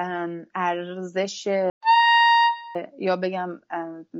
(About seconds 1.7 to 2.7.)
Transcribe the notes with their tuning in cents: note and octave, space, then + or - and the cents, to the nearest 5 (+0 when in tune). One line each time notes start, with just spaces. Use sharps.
A#5 +5